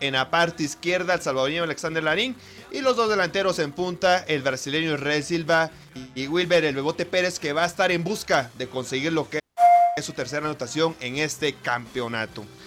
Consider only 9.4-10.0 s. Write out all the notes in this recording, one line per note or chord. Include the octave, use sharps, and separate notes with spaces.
F5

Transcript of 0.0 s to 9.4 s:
En la parte izquierda, el salvadoreño Alexander Larín. Y los dos delanteros en punta, el brasileño Israel Silva y Wilber el Bebote Pérez, que va a estar en busca de conseguir lo que